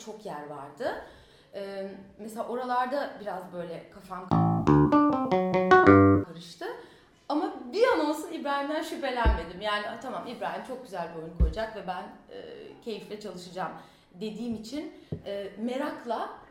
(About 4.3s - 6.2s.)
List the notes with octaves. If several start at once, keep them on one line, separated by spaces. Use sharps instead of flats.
A1
D2
D4
C4
F#3
F#3
F#4
G2